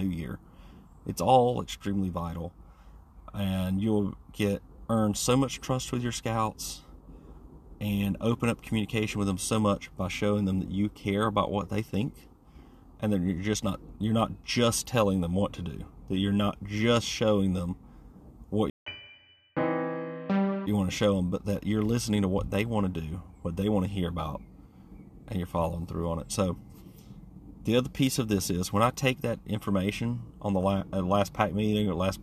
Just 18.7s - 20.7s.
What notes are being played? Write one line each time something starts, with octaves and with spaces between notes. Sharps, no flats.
D7 F#7
E3 C4 D#4
G3